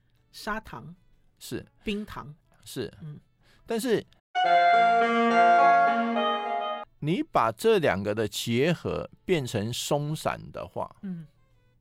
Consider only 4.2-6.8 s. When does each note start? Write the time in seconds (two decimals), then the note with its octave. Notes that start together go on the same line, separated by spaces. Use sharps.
4.35 F#5
4.44 F3 F5
4.73 A#3
5.01 A#3
5.30 F3 F5
5.58 C#4
5.87 A#3
6.15 G#3 D#5
6.43 B3 F5
6.61 D#5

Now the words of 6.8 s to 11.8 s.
你把这两个的结合变成松散的话，嗯，